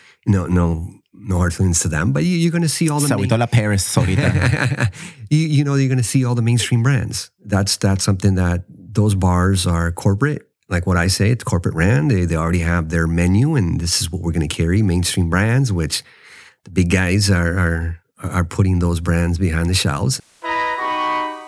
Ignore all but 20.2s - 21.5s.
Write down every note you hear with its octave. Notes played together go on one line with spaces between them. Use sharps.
E4 B4 D#5 A#5
D#4 F#4 G4 D#5 B5 C#6